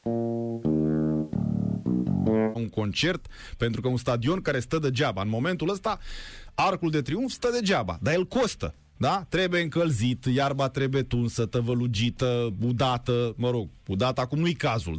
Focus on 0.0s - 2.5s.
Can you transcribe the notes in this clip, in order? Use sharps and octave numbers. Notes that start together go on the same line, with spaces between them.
A#2
D#2
D1
B1
F#1
A2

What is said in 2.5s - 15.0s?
un concert, pentru că un stadion care stă degeaba. În momentul ăsta, Arcul de Triunf stă degeaba, dar el costă. Da? Trebuie încălzit, iarba trebuie tunsă, tăvălugită, udată, mă rog, udată acum nu-i cazul,